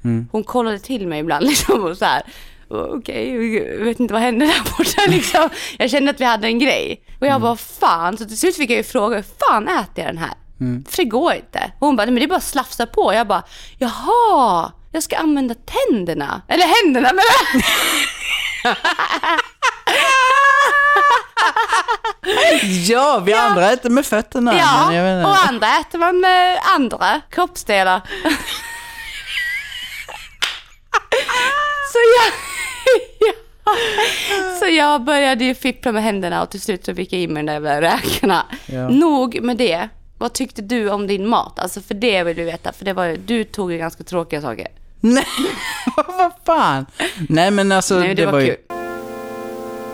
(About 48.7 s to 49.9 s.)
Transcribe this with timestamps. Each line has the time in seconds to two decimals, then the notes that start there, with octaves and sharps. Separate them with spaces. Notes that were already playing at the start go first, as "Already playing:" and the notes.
Already playing: A#2 A3 C4 F4
49.05 F4
49.57 F4